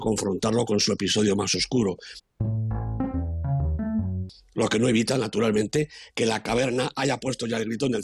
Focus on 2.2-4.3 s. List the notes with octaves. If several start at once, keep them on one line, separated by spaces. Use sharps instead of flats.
A2
A1
C4
E2
C#3
D#2
A3
F#2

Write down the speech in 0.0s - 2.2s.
confrontarlo con su episodio más oscuro